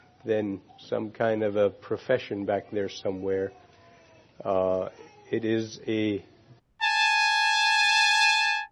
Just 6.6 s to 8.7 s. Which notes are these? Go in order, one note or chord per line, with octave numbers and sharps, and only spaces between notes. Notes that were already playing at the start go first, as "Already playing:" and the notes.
G#5 A5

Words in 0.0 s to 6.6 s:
than some kind of a profession back there somewhere. Uh, it is a